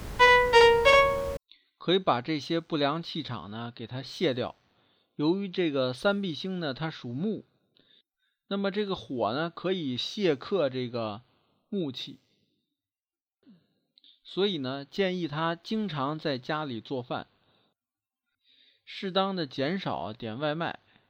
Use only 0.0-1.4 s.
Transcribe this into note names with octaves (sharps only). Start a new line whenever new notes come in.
B4
A#4
C#5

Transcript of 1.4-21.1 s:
可以把这些不良气场呢给它卸掉。由于这个三碧星呢它属木，那么这个火呢可以卸克这个木气，所以呢建议他经常在家里做饭，适当的减少点外卖